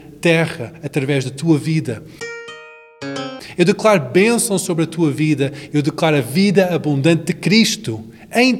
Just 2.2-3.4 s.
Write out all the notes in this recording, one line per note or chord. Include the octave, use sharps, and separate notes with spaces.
A#4
D#5
C#3
C4